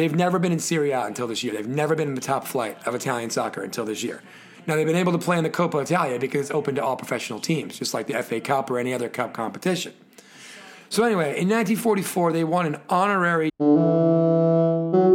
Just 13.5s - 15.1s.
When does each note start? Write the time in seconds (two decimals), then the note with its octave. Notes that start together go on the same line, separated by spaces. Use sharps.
13.60 D3
13.76 E3
14.93 F#3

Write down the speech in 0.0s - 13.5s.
they've never been in Serie A until this year. They've never been in the top flight of Italian soccer until this year. Now, they've been able to play in the Coppa Italia because it's open to all professional teams, just like the FA Cup or any other cup competition. So, anyway, in 1944, they won an honorary